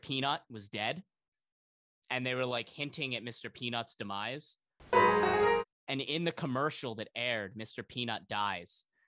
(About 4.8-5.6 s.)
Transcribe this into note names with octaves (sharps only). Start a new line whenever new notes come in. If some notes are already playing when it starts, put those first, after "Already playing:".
G#2 F#3 B4
G#4
F#4
G#4
A#4